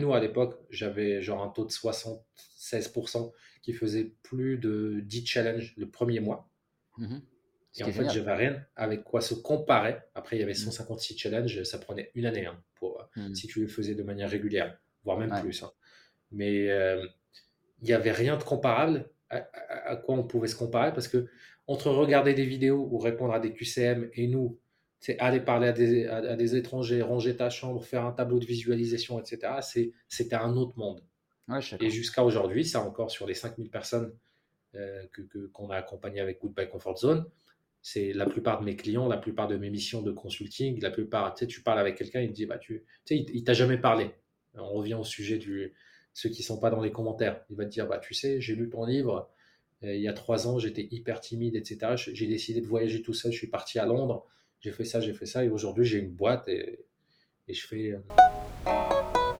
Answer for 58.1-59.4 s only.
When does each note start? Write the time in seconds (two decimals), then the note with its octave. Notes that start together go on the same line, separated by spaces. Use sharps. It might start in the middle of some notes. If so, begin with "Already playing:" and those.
Already playing: G#3
58.18 F#5
58.66 F#3 A3 D#4
58.91 C#5
59.15 B4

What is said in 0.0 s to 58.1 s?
nous, à l'époque, j'avais genre un taux de 76% qui faisait plus de 10 challenges le premier mois. Mm-hmm. Et en fait, j'avais rien avec quoi se comparer. Après, il y avait 156 mm. challenges, ça prenait une année hein, pour, mm. si tu le faisais de manière régulière, voire même plus. Hein. Mais euh, il n'y avait rien de comparable à, à, quoi on pouvait se comparer parce que entre regarder des vidéos ou répondre à des QCM et nous, c'est aller parler à des, à, des, étrangers, ranger ta chambre, faire un tableau de visualisation, etc. C'était un autre monde. et jusqu'à aujourd'hui, ça encore sur les 5000 personnes euh, que qu'on a accompagnées avec Goodbye Comfort Zone, c'est la plupart de mes clients, la plupart de mes missions de consulting, la plupart, tu sais, tu parles avec quelqu'un, il te dit, bah, tu sais, il, t'a jamais parlé. On revient au sujet du ceux qui sont pas dans les commentaires. Il va te dire, bah, tu sais, j'ai lu ton livre, euh, il y a trois ans, j'étais hyper timide, etc. J'ai décidé de voyager tout seul, je suis parti à Londres j'ai fait ça, j'ai fait ça, et aujourd'hui j'ai une boîte et, et, je fais